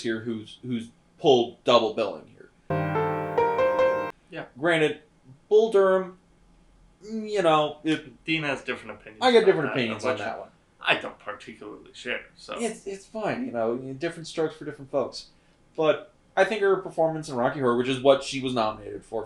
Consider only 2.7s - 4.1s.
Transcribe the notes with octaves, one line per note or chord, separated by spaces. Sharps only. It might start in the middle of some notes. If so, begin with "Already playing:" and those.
Already playing: G2 D#3 G3 C5
A4
A#4
C5
C5